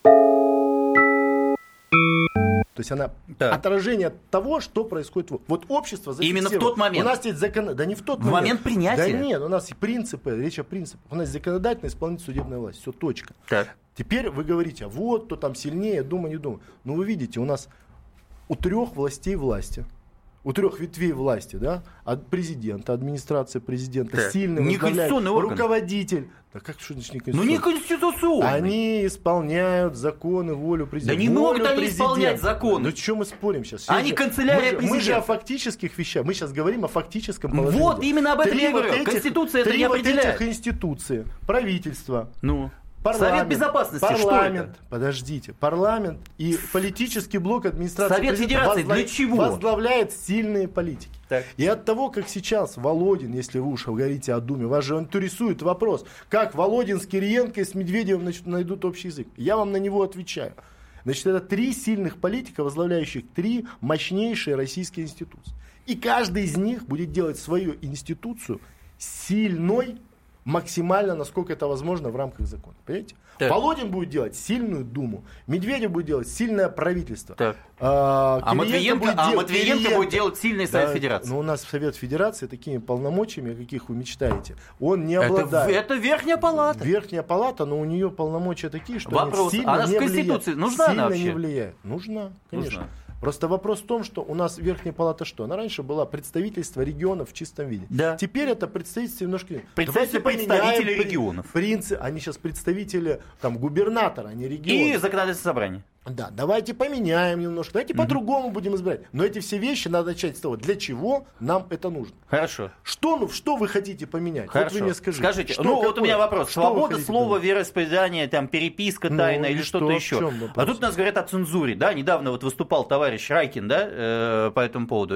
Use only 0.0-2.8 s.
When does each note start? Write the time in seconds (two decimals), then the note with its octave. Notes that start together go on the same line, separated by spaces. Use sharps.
0.05 C#4 G#4 A4 E5 F5
0.95 E6 B6
1.92 E3 C#6 D6 E6 D7 D#7
2.36 G2 A3 G5